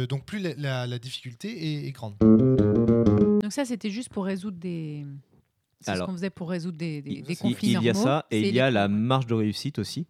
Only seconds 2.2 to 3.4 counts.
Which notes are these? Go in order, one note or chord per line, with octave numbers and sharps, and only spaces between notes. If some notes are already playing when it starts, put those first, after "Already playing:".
A2
C3
G#2
A#2
A#2
G#2
G#3